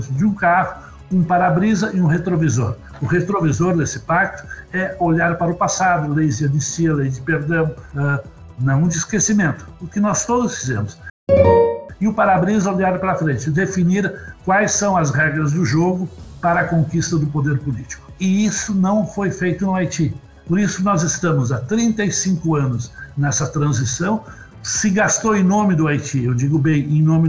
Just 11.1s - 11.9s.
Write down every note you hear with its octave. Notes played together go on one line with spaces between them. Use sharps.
C#5
D5
A#4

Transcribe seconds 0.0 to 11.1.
dentro de um carro um para-brisa e um retrovisor. O retrovisor desse pacto é olhar para o passado, leis de anistia, lei de perdão, uh, não de esquecimento, o que nós todos fizemos.